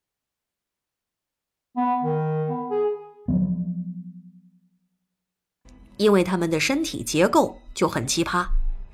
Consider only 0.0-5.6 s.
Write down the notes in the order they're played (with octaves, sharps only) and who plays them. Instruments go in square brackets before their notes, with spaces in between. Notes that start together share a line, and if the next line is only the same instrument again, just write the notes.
[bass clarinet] B3
D#3
B3
G#4
[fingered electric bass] F3 F#3 B3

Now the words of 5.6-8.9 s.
因为它们的身体结构就很奇葩：